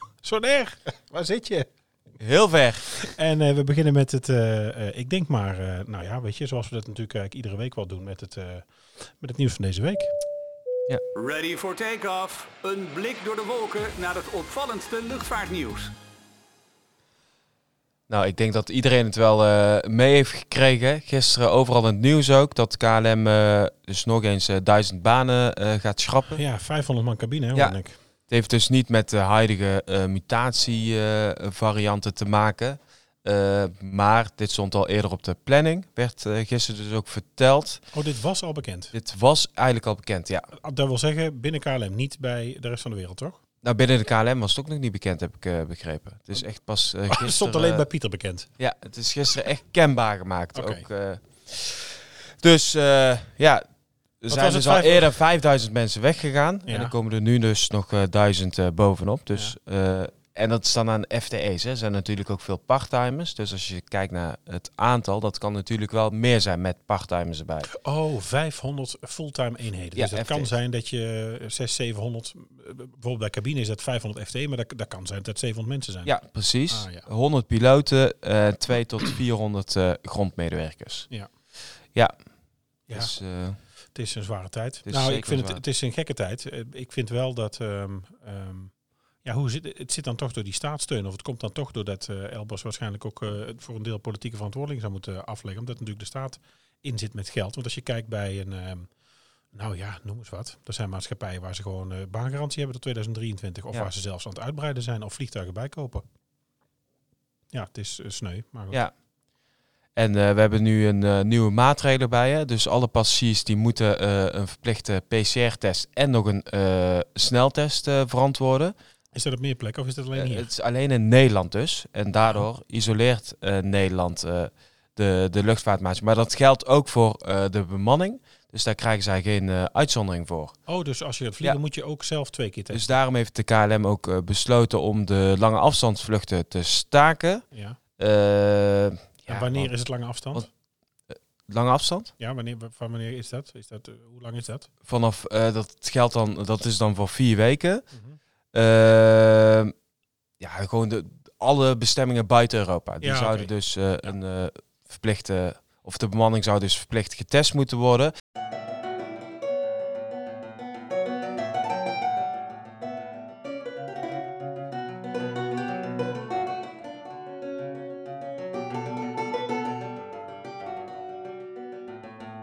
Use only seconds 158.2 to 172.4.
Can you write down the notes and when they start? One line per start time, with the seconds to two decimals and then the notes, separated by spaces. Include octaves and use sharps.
158.35 A2 F#5
158.51 G3 E5
158.68 B3 E5
158.83 A2 F#4
158.98 G3 E4
159.16 G3
159.21 E4
159.31 G3
159.42 C#5
159.47 B3
159.63 A2
159.79 G3
159.95 A2
160.11 B3
160.27 A2
160.43 A2
160.59 B3
160.74 A2
160.90 F#3 C#5
161.06 B3
161.22 F#3 D5
161.37 A2 E5
161.54 A2 F#5
161.64 A5
161.69 F#3 G5
161.86 A2 G5
162.01 A2 F#5
162.17 G3
162.34 A2
162.50 A2
162.65 A2
162.81 B3 E5
162.97 A2
163.13 G3
163.28 G3
163.44 C#4 D5
163.60 C#4
163.66 B4
163.77 C#3
163.88 G4
163.92 C#3 F#4
164.03 E4
164.08 C#3 F#4
164.24 C#3
164.40 C#3
164.56 C#3
164.72 B2 F#4
164.88 F#3
165.04 B3
165.14 B4
165.20 B2
165.36 B3 F#4
165.51 B3
165.57 G4
165.68 F#3
165.83 B2
165.99 D3 B4
166.15 A3 A4
166.30 G2 F#4
166.47 A3 F#4
166.63 G2 E4
166.78 G2
166.84 D4
166.94 G2
167.05 F#4
167.10 D3
167.26 C#4
167.42 C#4
167.58 C#3
167.75 C#4
167.90 C#4
168.06 C#3
168.21 C#4
168.38 F#3
168.53 B2 G4
168.70 B2 A4
168.86 G3
168.97 A4
169.02 B2
169.17 G3 A4
169.33 B2 B4
169.49 B3 A4
169.65 B2 A4
169.81 G3
169.96 G2
170.13 G2
170.28 G3
170.45 G3 G4
170.60 G2
170.66 F#4
170.77 G2
170.88 F#4
170.93 G2
171.09 G3
171.25 G3
171.40 G3
171.56 B3
171.72 G3
171.88 A2
172.03 A2
172.20 A2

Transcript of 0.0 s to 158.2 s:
Soner, waar zit je? Heel ver. En we beginnen met het, ik denk maar, nou ja, weet je, zoals we dat natuurlijk eigenlijk iedere week wel doen met het, met het nieuws van deze week. Ja. Ready for takeoff. Een blik door de wolken naar het opvallendste luchtvaartnieuws. Nou, ik denk dat iedereen het wel uh, mee heeft gekregen. Gisteren overal in het nieuws ook dat KLM uh, dus nog eens uh, duizend banen gaat schrappen. Ja, 500 man cabine, hè, ja. ik. Het heeft dus niet met de huidige mutatievarianten te maken. Maar dit stond al eerder op de planning. Werd gisteren dus ook verteld. Oh, dit was al bekend? Dit was eigenlijk al bekend, ja. Dat wil zeggen, binnen KLM, niet bij de rest van de wereld, toch? Nou, binnen de KLM was het ook nog niet bekend, heb ik uh, begrepen. Het is echt pas uh, gisteren... het stond alleen bij Pieter bekend? Ja, het is gisteren echt kenbaar gemaakt. Okay. Ook, dus ja, er zijn dus al eerder 5000 mensen weggegaan. Ja. En er komen er nu dus nog uh, 1000 bovenop. Dus ja. En dat is dan aan FTE's. Hè. Er zijn natuurlijk ook veel parttimers. Dus als je kijkt naar het aantal, dat kan natuurlijk wel meer zijn met parttimers erbij. Oh, 500 fulltime eenheden. Ja, dus het kan zijn dat je 600, 700, bijvoorbeeld bij cabine is dat 500 FTE, maar dat, dat kan zijn dat 700 mensen zijn. Ja, precies. Ah, ja. 100 piloten, uh, 2 tot 400 uh, grondmedewerkers. Ja. Ja. ja. Dus, uh, het is een zware tijd. Nou, ik vind het, het is een gekke tijd. Ik vind wel dat um, um, ja, hoe zit, het zit dan toch door die staatssteun? Of het komt dan toch doordat uh, waarschijnlijk ook uh, voor een deel politieke verantwoording zou moeten afleggen. Omdat natuurlijk de staat in zit met geld. Want als je kijkt bij een, um, nou ja, noem eens wat. Er zijn maatschappijen waar ze gewoon uh, baangarantie hebben tot 2023. Of ja. waar ze zelfs aan het uitbreiden zijn of vliegtuigen bijkopen. Ja, het is sneu. Maar goed. Ja. En we hebben nu een nieuwe maatregel bij. Hè? Dus alle passagiers die moeten een verplichte PCR-test en nog een sneltest verantwoorden. Is dat op meer plekken of is dat alleen hier? Uh, het is alleen in Nederland dus. En daardoor oh. isoleert uh, Nederland uh, de, de luchtvaartmaatschappij. Maar dat geldt ook voor de bemanning. Dus daar krijgen zij geen uitzondering voor. Oh, dus als je gaat vliegen ja. moet je ook zelf twee keer testen? Dus daarom heeft de KLM ook besloten om de lange afstandsvluchten te staken. Ja. en wanneer want, is het lange afstand? Want, lange afstand? Ja, wanneer, van wanneer is dat? Is dat hoe lang is dat? Vanaf, dat geldt dan, dat is dan voor vier weken. Mm -hmm. Uh, ja, gewoon de, alle bestemmingen buiten Europa. Die ja, zouden okay. dus ja. een uh, verplichte, of de bemanning zou dus verplicht getest moeten worden.